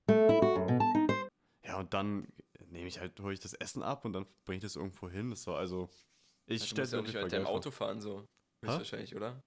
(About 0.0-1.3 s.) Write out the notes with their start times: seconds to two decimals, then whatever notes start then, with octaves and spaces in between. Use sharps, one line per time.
0.08 A3
0.29 E4
0.42 F#4
0.56 F#2
0.68 B2
0.80 A5
0.95 D#4
1.09 C5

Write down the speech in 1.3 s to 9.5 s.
ja, und dann nehme ich halt, hole ich das Essen ab und dann bringe ich das irgendwo hin. Das war also. Ich stelle ja auch nicht deinem geil Auto fahren, so. Hä? Höchstwahrscheinlich, oder?